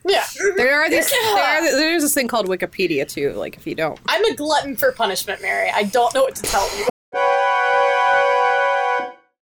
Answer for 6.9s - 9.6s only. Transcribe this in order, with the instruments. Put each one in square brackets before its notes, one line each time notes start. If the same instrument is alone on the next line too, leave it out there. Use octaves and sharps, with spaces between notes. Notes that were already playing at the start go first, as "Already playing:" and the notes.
[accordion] B4 C#5 F#5 G5